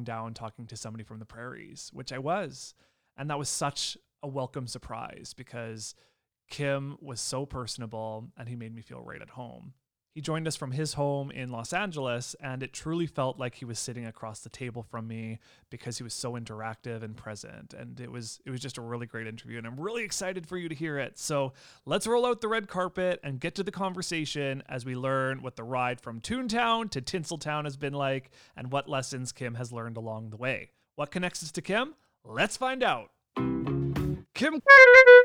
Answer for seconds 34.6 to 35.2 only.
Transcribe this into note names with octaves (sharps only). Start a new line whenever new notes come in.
C#5
C5
B4
C5
B4